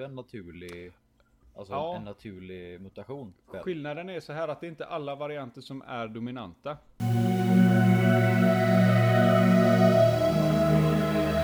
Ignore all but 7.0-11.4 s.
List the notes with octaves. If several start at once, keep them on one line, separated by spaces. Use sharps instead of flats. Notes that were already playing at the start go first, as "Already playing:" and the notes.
Already playing: A#2 F#3 F#5
E5
D#5
E5
D#2 D#3 G#3
E5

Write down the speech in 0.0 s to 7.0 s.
en naturlig Alltså ja. en naturlig mutation. Själv. Skillnaden är så här att det är inte alla varianter som är dominanta.